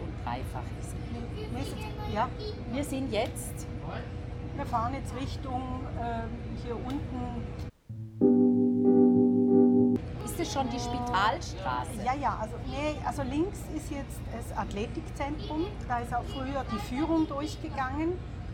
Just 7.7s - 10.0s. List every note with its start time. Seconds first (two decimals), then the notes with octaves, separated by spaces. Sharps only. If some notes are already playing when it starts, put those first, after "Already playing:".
7.90 A2
8.21 F#3 B3 D4 G4
8.53 A2
8.85 F#3 B3 D4 G4
9.16 A2
9.48 F#3 B3 D4 G4
9.80 A2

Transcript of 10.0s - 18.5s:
ist es schon die Spitalstraße? Ja, ja, also, nee, also links ist jetzt das Athletikzentrum. Da ist auch früher die Führung durchgegangen.